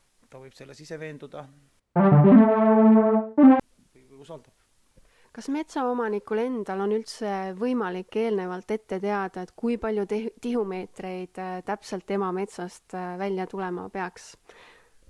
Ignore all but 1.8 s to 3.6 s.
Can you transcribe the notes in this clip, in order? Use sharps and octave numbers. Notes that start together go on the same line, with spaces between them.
F3
G3
D3
G3
C4
A3
A3
D4
C4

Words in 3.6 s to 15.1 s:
või usaldab kas metsaomanikul endal on üldse võimalik eelnevalt ette teada, et kui palju te-, tihumeetreid äh, täpselt tema metsast äh, välja tulema peaks?